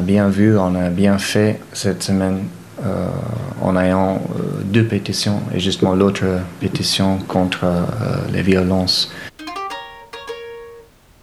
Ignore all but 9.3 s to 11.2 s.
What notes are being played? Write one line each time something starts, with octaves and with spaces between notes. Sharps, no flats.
D#4
F4
G4
A#4 C#5
A#4 C#5
A#4 C#5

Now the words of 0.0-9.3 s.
bien vu, on a bien fait cette semaine euh, en ayant euh, deux pétitions et justement l'autre pétition contre les violences